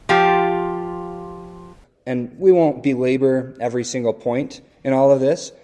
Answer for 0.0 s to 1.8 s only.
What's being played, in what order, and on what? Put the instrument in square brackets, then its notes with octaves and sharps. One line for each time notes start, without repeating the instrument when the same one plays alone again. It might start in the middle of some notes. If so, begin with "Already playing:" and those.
[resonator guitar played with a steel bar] F3 F4 G4